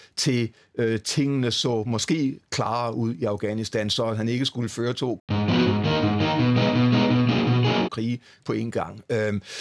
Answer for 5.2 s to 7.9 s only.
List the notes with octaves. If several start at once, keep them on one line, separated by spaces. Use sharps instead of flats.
G#2
F3 B3 F#4
G#2
D#3 A#3 D#4
G#2
D#3 A#3 D#4
B2
G#3 B3 D#4
B2
G#3 B3 D#4
B2
F#3 A#3 D#4 G#4
B2
F#3 A#3 D#4 G#4